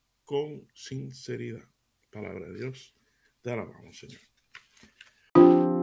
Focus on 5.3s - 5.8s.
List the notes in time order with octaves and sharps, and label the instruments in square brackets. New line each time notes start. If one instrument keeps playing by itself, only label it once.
[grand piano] F3 C4 G4 [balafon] D4 F4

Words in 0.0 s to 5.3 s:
con sinceridad. Palabra de Dios. Te alabamos, Señor.